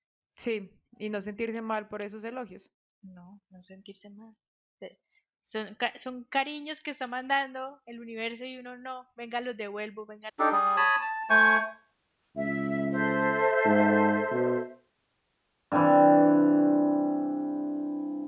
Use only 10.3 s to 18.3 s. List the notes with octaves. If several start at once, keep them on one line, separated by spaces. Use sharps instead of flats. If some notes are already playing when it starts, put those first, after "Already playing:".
D4 D#4 G4 A4
G3 G#4
C#5 A5 B5 D#6
A5
A3 C5 G#5 C#6
C#2 E5
A4 C5 E5
G#2
B2
G2 C3 E3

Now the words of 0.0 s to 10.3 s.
Sí, y no sentirse mal por esos elogios. No, no sentirse mal. Son, son cariños que está mandando el universo y uno no, venga los devuelvo, venga